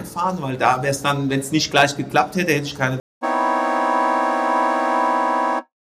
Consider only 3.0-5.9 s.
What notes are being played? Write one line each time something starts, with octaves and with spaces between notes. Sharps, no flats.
B3 C4 D#4 E4 C#5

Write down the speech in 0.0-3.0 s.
fahren, weil da wäre es dann, wenn es nicht gleich geklappt hätte, hätte ich keine